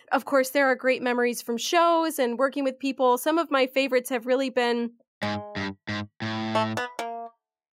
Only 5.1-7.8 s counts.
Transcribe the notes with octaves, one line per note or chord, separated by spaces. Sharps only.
G#2 G#3
G2
G#2
A2
A3
B3
A#3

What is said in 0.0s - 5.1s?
Of course, there are great memories from shows and working with people. Some of my favorites have really been,